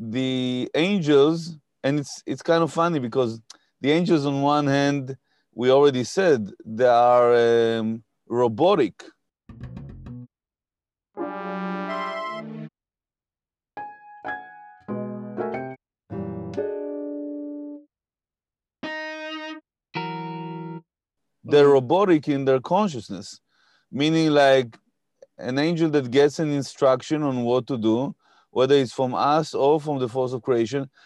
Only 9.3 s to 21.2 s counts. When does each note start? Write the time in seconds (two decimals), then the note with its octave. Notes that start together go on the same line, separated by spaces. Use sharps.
9.49 A2
9.61 B2 F3
9.77 C#2
9.89 F1
10.06 B2
11.17 F#3 G3 D4 F4 G#4
11.88 E5 C6
12.22 D#3 A3
13.77 G#5
14.25 F#5 G#5 G#6
14.88 B2 G#3
15.37 A3 F#4 A#4 E5 G#5
15.54 C3 G5 C#7
16.10 F#2 A#2 E3 G3
16.57 D4 F#4 G#4 A4 D5 D#5
18.84 D#4
19.95 E3 F#3 F#4 A#4